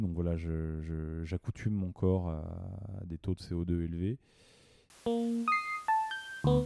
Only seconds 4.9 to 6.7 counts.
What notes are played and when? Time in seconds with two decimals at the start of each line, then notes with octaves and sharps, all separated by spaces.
5.06 A#3
5.48 D#6 C7
5.88 A5
6.11 G6
6.44 D2 B3